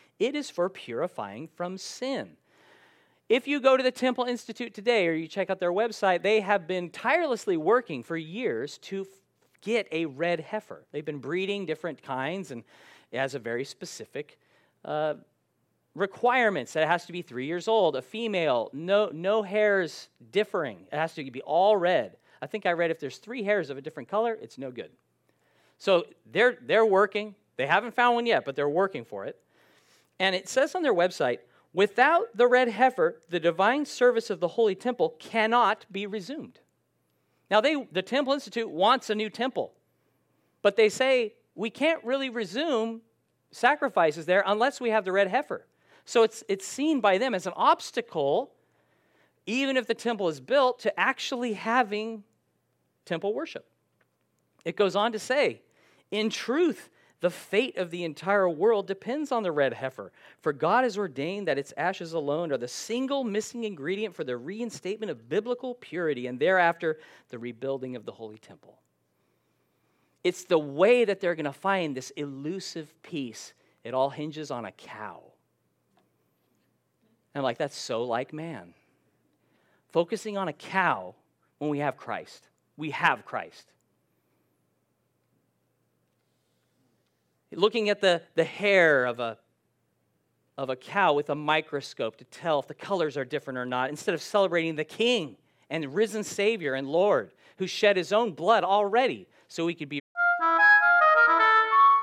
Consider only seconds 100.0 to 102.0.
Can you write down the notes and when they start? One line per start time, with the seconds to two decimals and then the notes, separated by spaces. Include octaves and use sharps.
100.17 F5
100.41 E4
100.59 G#5
100.82 F5
101.01 D#5
101.16 A#4
101.28 E4
101.39 A4
101.71 C#6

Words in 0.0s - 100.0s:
It is for purifying from sin." If you go to the Temple Institute today or you check out their website, they have been tirelessly working for years to get a red heifer. They've been breeding different kinds, and it has a very specific uh, requirements that it has to be three years old, a female, no, no hairs differing. It has to be all red. I think I read if there's three hairs of a different color, it's no good. So they're, they're working. They haven't found one yet, but they're working for it. And it says on their website Without the red heifer, the divine service of the Holy Temple cannot be resumed. Now, they, the Temple Institute wants a new temple, but they say we can't really resume sacrifices there unless we have the red heifer. So it's, it's seen by them as an obstacle, even if the temple is built, to actually having temple worship. It goes on to say, in truth, the fate of the entire world depends on the red heifer, for God has ordained that its ashes alone are the single missing ingredient for the reinstatement of biblical purity and thereafter the rebuilding of the holy temple. It's the way that they're going to find this elusive peace. It all hinges on a cow. And I'm like, that's so like man. Focusing on a cow when we have Christ. We have Christ. Looking at the, the hair of a, of a cow with a microscope to tell if the colors are different or not, instead of celebrating the King and risen Savior and Lord who shed his own blood already so we could be